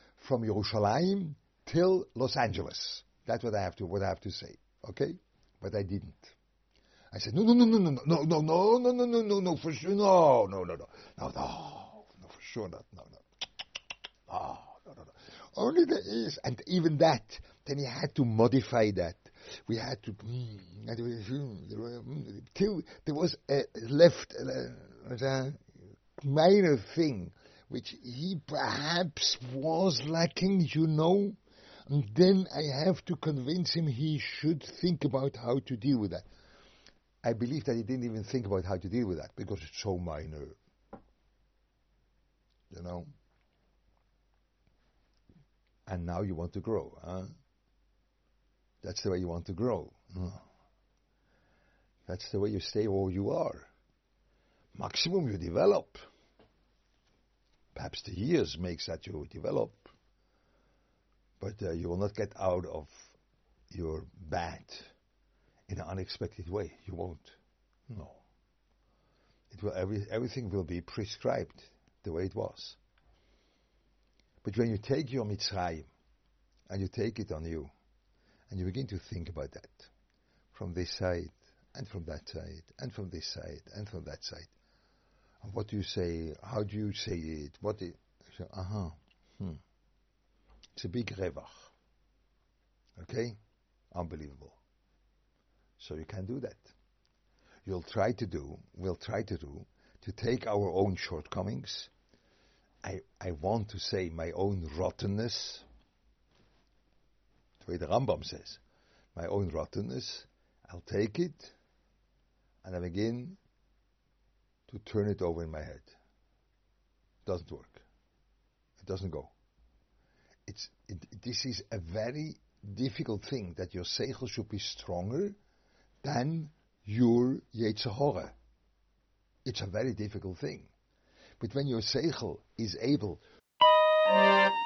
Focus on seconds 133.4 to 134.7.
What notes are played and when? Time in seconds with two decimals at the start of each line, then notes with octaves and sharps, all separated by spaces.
133.61 D#5 B5
134.08 G3 C5 D5 A#5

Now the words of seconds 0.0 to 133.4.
from Jerusalem till Los Angeles. That's what I have to what I have to say. Okay, but I didn't. I said, no, no, no, no, no, no, no, no, no, no, no, no, no, no for sure, no, no, no, no, no, no, no, for sure not, no, no, no, no, no, no. Only there is, and even that, then he had to modify that. We had to, hmm, hmm, hmm, till there was a left a minor thing which he perhaps was lacking, you know, and then I have to convince him he should think about how to deal with that. I believe that he didn't even think about how to deal with that because it's so minor. You know? And now you want to grow, huh? That's the way you want to grow. That's the way you stay where you are. Maximum you develop. Perhaps the years makes that you develop. But uh, you will not get out of your bad in an unexpected way. You won't. No. It will every, everything will be prescribed the way it was. But when you take your Mitzrayim and you take it on you, and you begin to think about that from this side and from that side and from this side and from that side. What do you say? How do you say it? What? Is, uh huh. Hmm. It's a big revach. Okay? Unbelievable. So you can do that. You'll try to do, we'll try to do, to take our own shortcomings. I, I want to say my own rottenness. Way the Rambam says, my own rottenness. I'll take it and I begin to turn it over in my head. It doesn't work. It doesn't go. It's, it, this is a very difficult thing that your seichel should be stronger than your Yetzirah. It's a very difficult thing. But when your seichel is able